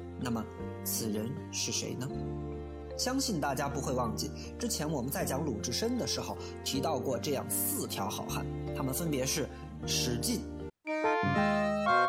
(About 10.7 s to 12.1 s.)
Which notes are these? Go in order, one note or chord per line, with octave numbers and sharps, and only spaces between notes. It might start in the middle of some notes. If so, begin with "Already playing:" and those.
D#4 D7
F4 A4 A5
G2 C#3 A#3
D#2 G#3 D#5 G5 E6
B2 C5 F5 C#6